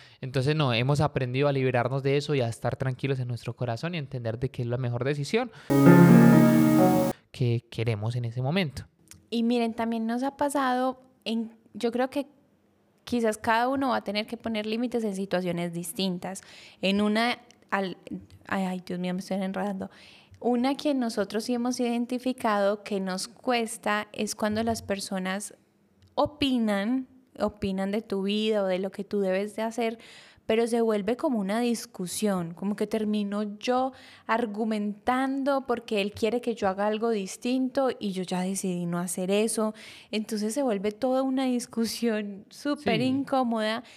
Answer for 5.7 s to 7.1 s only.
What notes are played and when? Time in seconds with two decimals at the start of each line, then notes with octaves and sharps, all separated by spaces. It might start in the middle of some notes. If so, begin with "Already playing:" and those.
Already playing: C#3 D#4
5.86 F3
6.09 A#3
6.32 D#4
6.55 D#3
6.78 F#3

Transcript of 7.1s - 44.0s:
que queremos en ese momento. Y miren, también nos ha pasado, en, yo creo que quizás cada uno va a tener que poner límites en situaciones distintas. En una, al, ay, ay, Dios mío, me estoy enredando una que nosotros sí hemos identificado que nos cuesta es cuando las personas opinan, opinan de tu vida o de lo que tú debes de hacer, pero se vuelve como una discusión, como que termino yo argumentando porque él quiere que yo haga algo distinto y yo ya decidí no hacer eso. Entonces se vuelve toda una discusión súper incómoda.